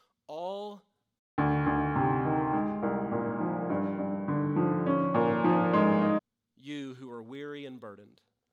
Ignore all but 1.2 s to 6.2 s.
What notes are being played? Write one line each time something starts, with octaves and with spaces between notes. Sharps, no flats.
D2
D2
C3
D#3
G#3
C2
A#2
F3
G2
G2
D3
F3
C#4
A#2
F3
G#3
D#4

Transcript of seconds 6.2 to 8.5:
you who are weary and burdened,